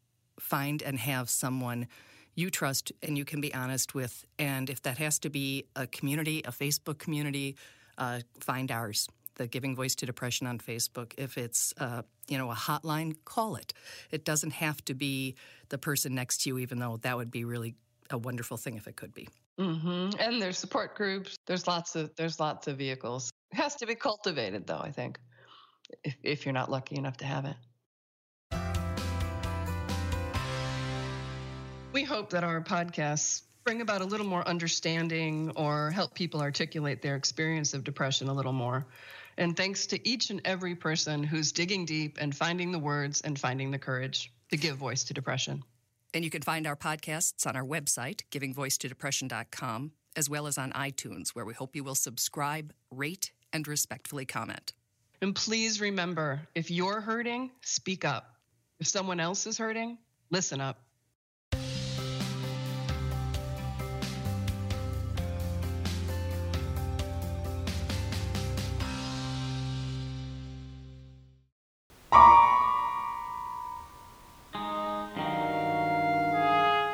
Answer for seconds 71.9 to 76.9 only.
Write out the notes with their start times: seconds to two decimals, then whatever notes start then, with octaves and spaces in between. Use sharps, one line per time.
72.12 A#5 B5 C#6 D6
74.55 G#3 D#4
75.17 G2 D#3 F#3 F5
76.34 G#4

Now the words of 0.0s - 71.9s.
find and have someone you trust and you can be honest with. And if that has to be a community, a Facebook community, uh, find ours. The Giving Voice to Depression on Facebook. If it's uh, you know a hotline, call it. It doesn't have to be the person next to you, even though that would be really a wonderful thing if it could be. Mm-hmm. And there's support groups. There's lots of there's lots of vehicles. It has to be cultivated, though. I think if, if you're not lucky enough to have it. We hope that our podcasts bring about a little more understanding or help people articulate their experience of depression a little more. And thanks to each and every person who's digging deep and finding the words and finding the courage to give voice to depression. And you can find our podcasts on our website, givingvoicetodepression.com, as well as on iTunes, where we hope you will subscribe, rate, and respectfully comment. And please remember if you're hurting, speak up. If someone else is hurting, listen up.